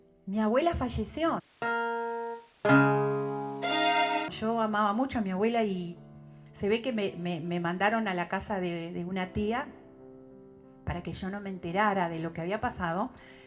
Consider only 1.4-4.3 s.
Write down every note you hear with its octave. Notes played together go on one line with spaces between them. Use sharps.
A#3
C#3 G#3
D#4 F5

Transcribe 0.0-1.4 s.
mi abuela falleció.